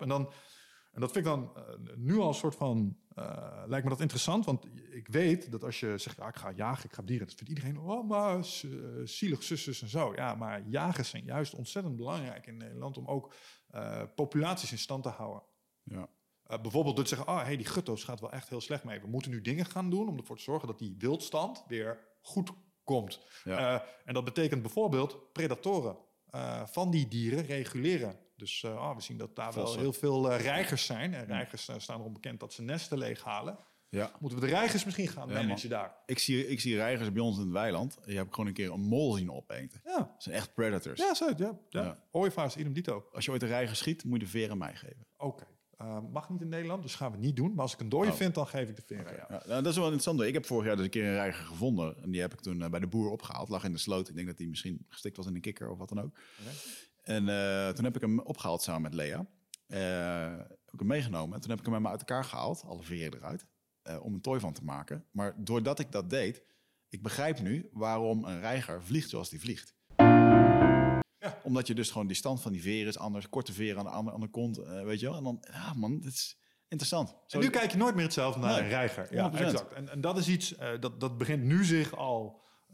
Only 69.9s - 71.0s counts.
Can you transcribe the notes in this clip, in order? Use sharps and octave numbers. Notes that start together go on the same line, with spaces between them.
A#2 D4 F4
C2
C2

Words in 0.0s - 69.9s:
En dan en dat vind ik dan eh, nu al een soort van. eh, lijkt me dat interessant. Want ik weet dat als je zegt. Ik ga jagen, ik ga dieren. Dat vindt iedereen. Oh, maar eh, zielig, zus, zus en zo. Ja, maar jagers zijn juist ontzettend belangrijk in Nederland. om ook populaties in stand te houden. Ja. Bijvoorbeeld door te zeggen, oh, hey, die gutto's gaat wel echt heel slecht mee. We moeten nu dingen gaan doen om ervoor te zorgen dat die wildstand weer goed komt. Ja. En dat betekent bijvoorbeeld predatoren van die dieren reguleren. Dus eh, oh, we zien dat daar wel heel veel eh, reigers zijn. En reigers eh, staan erom bekend dat ze nesten leeghalen. ja. Moeten we de reigers misschien gaan Ja, managen daar? Ik zie, ik zie reigers bij ons in het weiland. Je hebt gewoon een keer een mol zien opeten. Ja, Dat zijn echt predators. ja, zo, ja. ja. Ja. Ooievaars, idem dito. Als je ooit een reiger schiet, moet je de veer aan mij geven. Oké. Mag niet in Nederland, dus gaan we niet doen. Maar als ik een dode Oh. vind, dan geef ik de jou. Ja, nou, dat is wel interessant. Ik heb vorig jaar dus een keer een reiger gevonden. En die heb ik toen bij de boer opgehaald. Lag in de sloot. Ik denk dat hij misschien gestikt was in een kikker of wat dan ook. En eh, toen heb ik hem opgehaald samen met Lea. Eh, heb ik hem meegenomen. En toen heb ik hem met me uit elkaar gehaald, alle veren eruit, eh, om een tooi van te maken. Maar doordat ik dat deed, ik begrijp nu waarom een reiger vliegt zoals die vliegt.